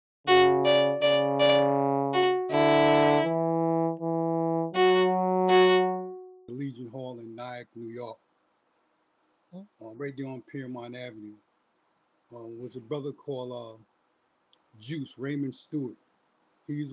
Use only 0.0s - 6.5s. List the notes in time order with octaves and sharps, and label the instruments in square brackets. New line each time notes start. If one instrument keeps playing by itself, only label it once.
[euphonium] C#3 [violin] F#4
[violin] D5
[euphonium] C#3 [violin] D5
[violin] D5
F#4
[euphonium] D3 [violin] E4
[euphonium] E3
E3
[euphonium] F#3 [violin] F#4
[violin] F#4